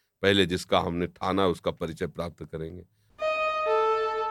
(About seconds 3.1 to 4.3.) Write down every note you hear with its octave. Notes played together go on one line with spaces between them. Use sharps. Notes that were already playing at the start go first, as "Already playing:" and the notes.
D#5
A4